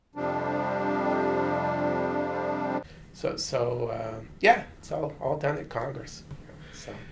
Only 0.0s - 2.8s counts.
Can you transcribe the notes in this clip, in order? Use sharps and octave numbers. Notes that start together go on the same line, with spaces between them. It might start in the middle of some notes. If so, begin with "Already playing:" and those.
F2 C3 F3 G3 D4